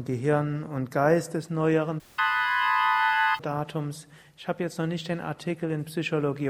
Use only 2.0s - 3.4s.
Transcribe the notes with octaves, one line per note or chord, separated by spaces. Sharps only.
A5 B5 C6 D#6 F#6 G#6